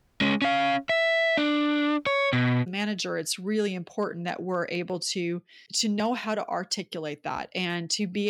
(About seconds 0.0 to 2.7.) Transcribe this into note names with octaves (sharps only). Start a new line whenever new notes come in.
G#3 C#4
C#4 F5
E5
D4
C#5
B2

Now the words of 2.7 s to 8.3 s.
manager it's really important that we're able to to know how to articulate that and to be